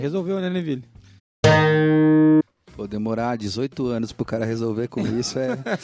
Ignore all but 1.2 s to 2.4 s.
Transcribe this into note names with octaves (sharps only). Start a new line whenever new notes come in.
D#3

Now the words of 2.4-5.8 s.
Pô, demorar 18 anos pro cara resolver com isso é,